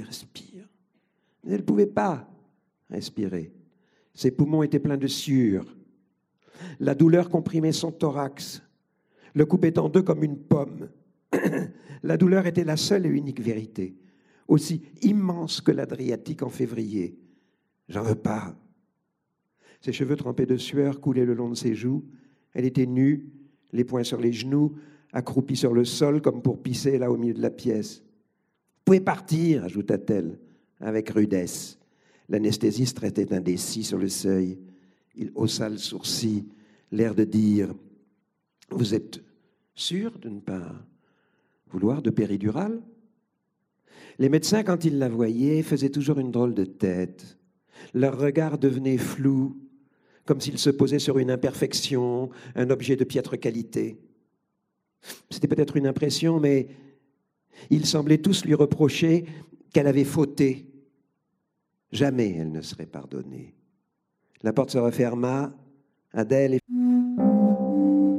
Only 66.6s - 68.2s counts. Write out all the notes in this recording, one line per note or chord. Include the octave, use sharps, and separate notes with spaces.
B3
G3 G#3 C4
D4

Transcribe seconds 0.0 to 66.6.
Respire. Mais elle ne pouvait pas respirer. Ses poumons étaient pleins de sueur. La douleur comprimait son thorax, le coupait en deux comme une pomme. La douleur était la seule et unique vérité. aussi immense que l'Adriatique en février. J'en veux pas. Ses cheveux trempés de sueur coulaient le long de ses joues. Elle était nue, les poings sur les genoux, accroupie sur le sol comme pour pisser là au milieu de la pièce. Vous pouvez partir, ajouta-t-elle avec rudesse. L'anesthésiste restait indécis sur le seuil. Il haussa le sourcil, l'air de dire Vous êtes sûr de ne pas vouloir de péridurale? Les médecins, quand ils la voyaient, faisaient toujours une drôle de tête. Leur regard devenait flou, comme s'ils se posaient sur une imperfection, un objet de piètre qualité. C'était peut-être une impression, mais ils semblaient tous lui reprocher qu'elle avait fauté. Jamais elle ne serait pardonnée. La porte se referma, Adèle